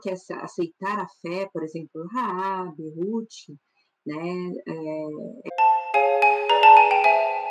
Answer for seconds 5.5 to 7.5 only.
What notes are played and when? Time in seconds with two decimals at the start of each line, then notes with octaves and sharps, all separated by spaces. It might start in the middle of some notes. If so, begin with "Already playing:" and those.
Already playing: C5 F5
5.58 A5
5.94 G#4 C#5 F5 G#5
6.22 G#5
6.49 G#4 B4 D5 A#5
6.63 A5
6.77 G#5
6.91 G5
7.04 C5 E5 G5 G#5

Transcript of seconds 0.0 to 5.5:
quer aceitar a fé, por exemplo, Raab, Ruth, né, é,